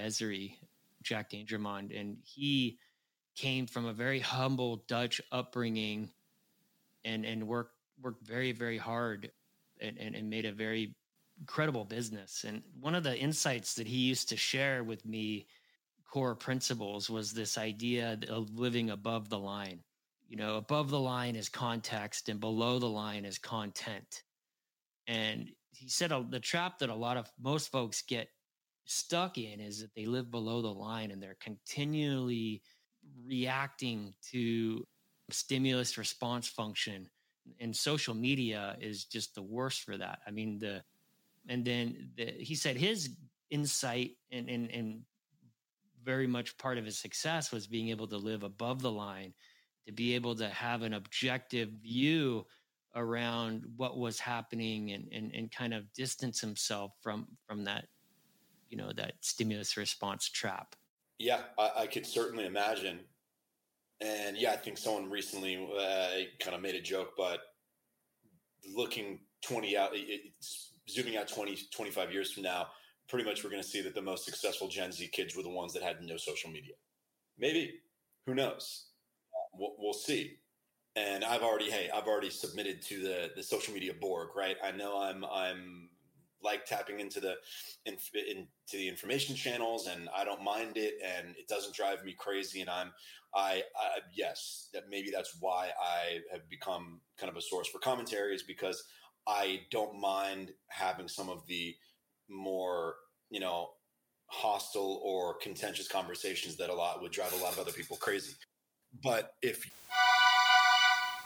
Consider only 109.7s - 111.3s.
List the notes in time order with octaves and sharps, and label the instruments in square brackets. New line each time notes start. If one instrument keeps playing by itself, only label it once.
[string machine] F#5 B5 D6 F#6